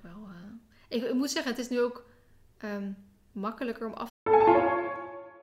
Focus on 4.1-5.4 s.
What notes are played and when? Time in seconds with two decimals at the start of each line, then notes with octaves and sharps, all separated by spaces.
4.26 A4
4.33 G#5
4.40 A5
4.47 F4
4.54 C#5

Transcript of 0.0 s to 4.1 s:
wel... ik, ik moet zeggen, het is nu ook ehm, makkelijker om af